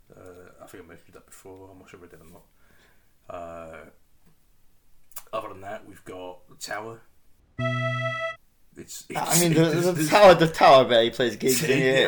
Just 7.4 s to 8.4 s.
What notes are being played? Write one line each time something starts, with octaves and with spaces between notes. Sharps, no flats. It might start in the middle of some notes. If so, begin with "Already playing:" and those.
B2 E5